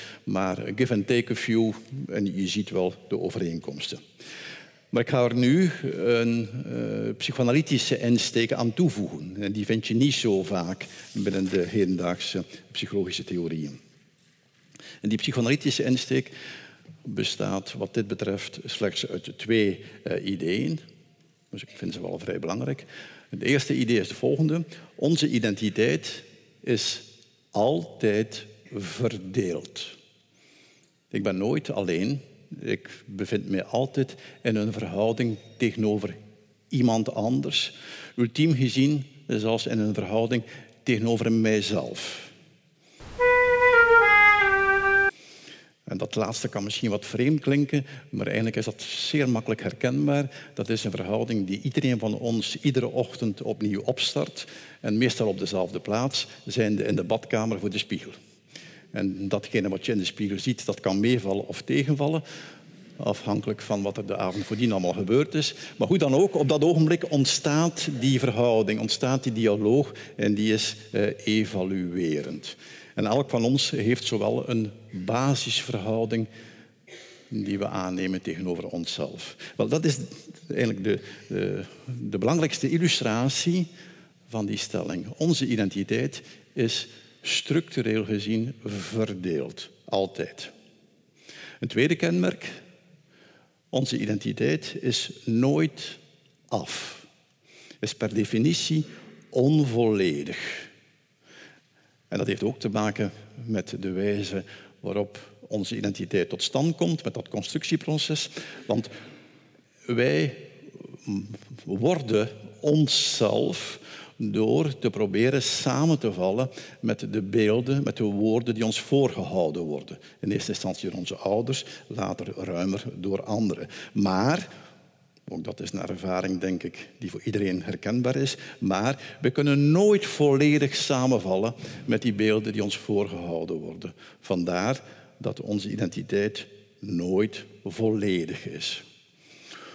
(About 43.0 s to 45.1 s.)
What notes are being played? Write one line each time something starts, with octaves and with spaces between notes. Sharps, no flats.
B4
B4
A#4
A#4
G#4
G4
G4